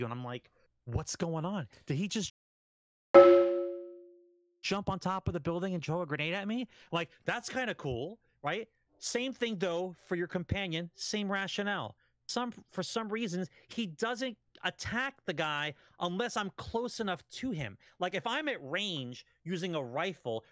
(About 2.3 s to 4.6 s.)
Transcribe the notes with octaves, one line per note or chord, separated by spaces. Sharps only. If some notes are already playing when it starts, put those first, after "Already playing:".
F4 C#5